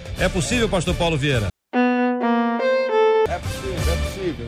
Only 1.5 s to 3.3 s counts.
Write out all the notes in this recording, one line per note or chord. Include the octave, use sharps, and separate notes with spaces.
B3
A#3
C5
A4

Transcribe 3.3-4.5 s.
É possível, é possível.